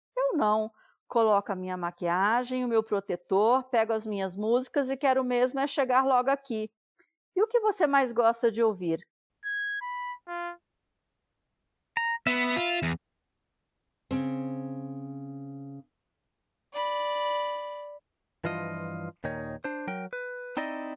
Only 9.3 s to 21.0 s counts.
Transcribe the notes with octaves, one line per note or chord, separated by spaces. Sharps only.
G#6
B5
F4
A#5
B3 E5 B5
F4
E2
C#3 C4
D5 B5
G2 E3 F3 F4 D#5
D#2 A#2 D#3 D#4 C#5
D4 C5
F#3 A#4 G5
B4
C4 D#4 E4 D5 D#5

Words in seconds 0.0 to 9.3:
Eu não. Coloco a minha maquiagem, o meu protetor, pego as minhas músicas e quero mesmo é chegar logo aqui. E o que você mais gosta de ouvir?